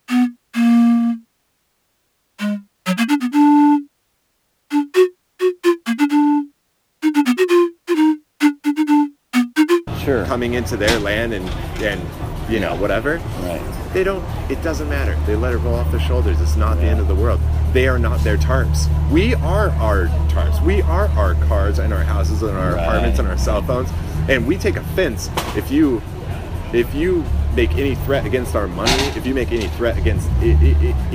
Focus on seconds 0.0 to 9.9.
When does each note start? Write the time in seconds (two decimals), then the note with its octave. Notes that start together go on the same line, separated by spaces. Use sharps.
0.09 B3
0.55 A#3
2.40 G#3
2.86 F#3
2.98 A#3
3.09 D4
3.21 B3
3.33 D4
4.71 D4
4.95 F#4
5.40 F#4
5.64 F4
5.86 A#3
5.99 D4
6.10 D4
7.03 D#4
7.15 D4
7.26 B3
7.38 F#4
7.49 F4
7.88 F4
7.96 D#4
8.41 D4
8.65 D4
8.76 D#4
8.87 D4
9.34 B3
9.57 D#4
9.69 F4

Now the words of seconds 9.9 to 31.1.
Sure. coming into their land and and you know whatever. Right. They don't. It doesn't matter. They let it roll off their shoulders. It's not the end of the world. They are not their tarps. We are our tarps. We are our cars and our houses and our Right. apartments and our cell phones. And we take offense if you if you make any threat against our money, if you make any threat against i i i